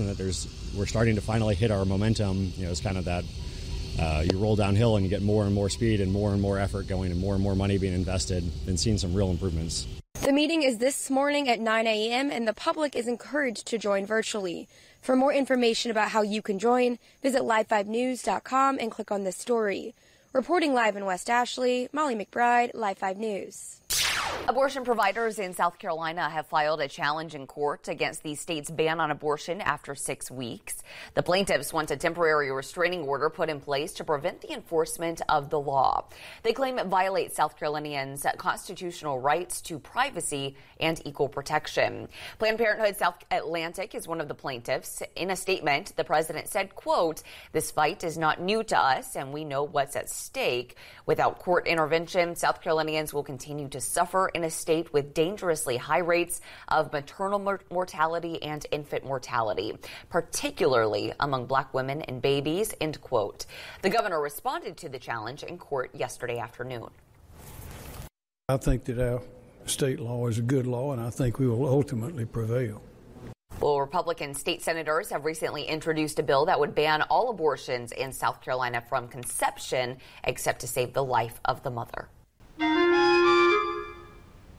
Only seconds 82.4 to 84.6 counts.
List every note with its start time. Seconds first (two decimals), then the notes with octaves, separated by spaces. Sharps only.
82.60 D#4 F5
82.75 F4
82.92 G#5
83.24 D6
83.51 G#4